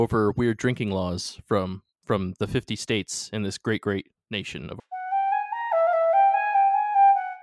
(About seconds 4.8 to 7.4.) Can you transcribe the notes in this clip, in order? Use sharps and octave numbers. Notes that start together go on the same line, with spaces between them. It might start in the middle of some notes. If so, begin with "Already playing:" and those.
F#5
G5
G#5
A#5
E5
F5
E5
G5
G#5
G5
G#5
G5
F#5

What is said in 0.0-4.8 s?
over weird drinking laws from from the 50 states in this great great nation of